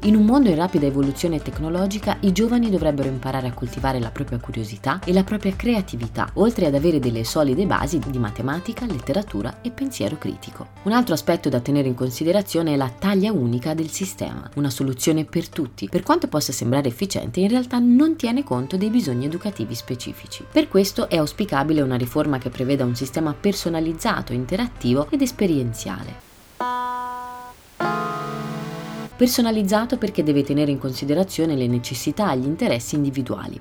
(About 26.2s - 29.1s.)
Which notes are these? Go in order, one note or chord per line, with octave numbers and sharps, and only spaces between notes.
B3
D3 E3 A3 F4 G#4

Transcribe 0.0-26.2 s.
In un mondo in rapida evoluzione tecnologica, i giovani dovrebbero imparare a coltivare la propria curiosità e la propria creatività, oltre ad avere delle solide basi di matematica, letteratura e pensiero critico. Un altro aspetto da tenere in considerazione è la taglia unica del sistema, una soluzione per tutti. Per quanto possa sembrare efficiente, in realtà non tiene conto dei bisogni educativi specifici. Per questo è auspicabile una riforma che preveda un sistema personalizzato, interattivo ed esperienziale.